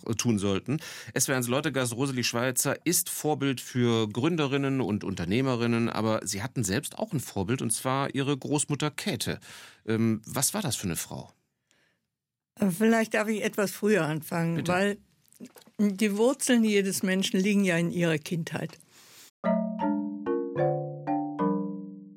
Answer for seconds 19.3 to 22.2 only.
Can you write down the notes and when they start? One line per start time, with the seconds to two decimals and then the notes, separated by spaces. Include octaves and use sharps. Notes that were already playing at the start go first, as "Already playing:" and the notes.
19.44 F#3 A3 C#5 D#5 E5 A#5
19.79 G#3 D4 C#5 A5 A#5
20.26 C#4 F4 A#4
20.56 D3 F4 C5 D5 F#5
21.07 D4 C#5 F5 G5
21.39 F3 G3 D4 A#4 B5